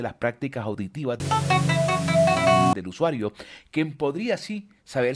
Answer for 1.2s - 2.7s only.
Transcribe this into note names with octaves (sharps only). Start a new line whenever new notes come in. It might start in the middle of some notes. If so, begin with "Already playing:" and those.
Already playing: F#2 C#3 E3
A4
F#4
E4
F#4
E4
B2 F#3 C#4 F#4
E4
F#4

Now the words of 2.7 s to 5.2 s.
del usuario, quien podría así saber